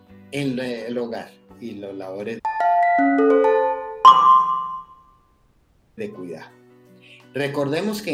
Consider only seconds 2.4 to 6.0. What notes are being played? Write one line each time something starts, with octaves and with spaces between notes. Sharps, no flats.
A5
F5
B6
C#4
A4
C5
A5
C6 D6